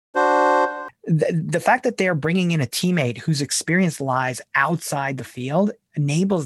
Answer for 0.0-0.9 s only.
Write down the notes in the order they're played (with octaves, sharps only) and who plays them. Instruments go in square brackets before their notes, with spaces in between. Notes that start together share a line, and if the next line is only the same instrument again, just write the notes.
[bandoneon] D4 F#4 C5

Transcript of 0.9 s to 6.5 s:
the, fact that they're bringing in a teammate whose experience lies outside the field enables